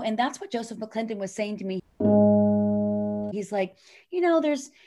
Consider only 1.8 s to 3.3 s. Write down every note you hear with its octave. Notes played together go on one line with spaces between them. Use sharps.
G#2 G#3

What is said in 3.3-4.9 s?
He's like you know there's